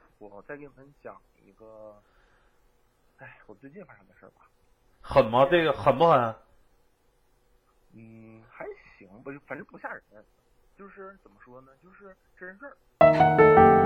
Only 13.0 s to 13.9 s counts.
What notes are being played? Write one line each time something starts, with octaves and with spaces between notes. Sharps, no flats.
D#3 E5
D#3 F#5
D#3 A4
F#1 G4